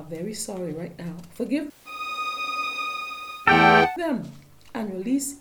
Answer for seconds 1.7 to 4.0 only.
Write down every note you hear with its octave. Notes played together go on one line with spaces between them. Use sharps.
D#6
E2 A3 G4 A4 F#5 G5 A5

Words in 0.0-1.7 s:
very sorry right now. Forgive